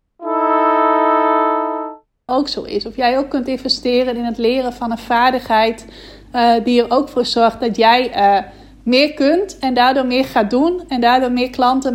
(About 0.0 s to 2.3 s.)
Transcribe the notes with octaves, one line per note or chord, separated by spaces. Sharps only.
D#4 E4 A4